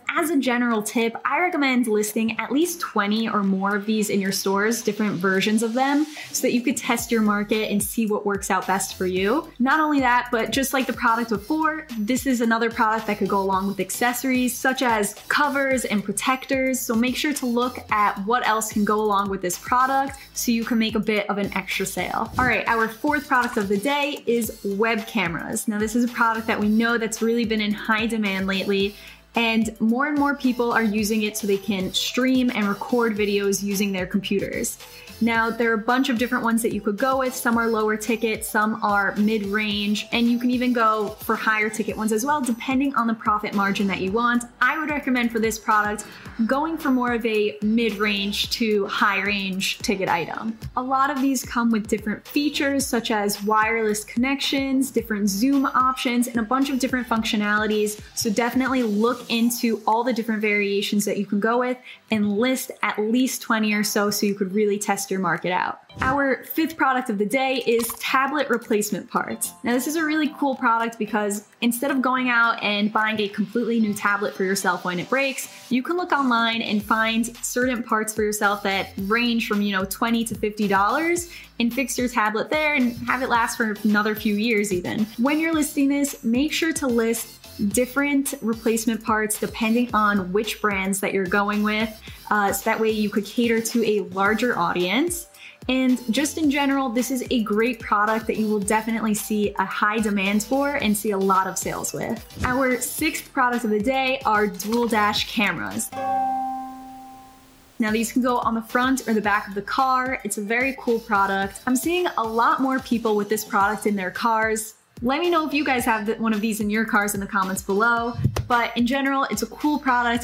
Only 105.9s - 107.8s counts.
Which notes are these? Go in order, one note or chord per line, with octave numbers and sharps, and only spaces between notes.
C4 C#5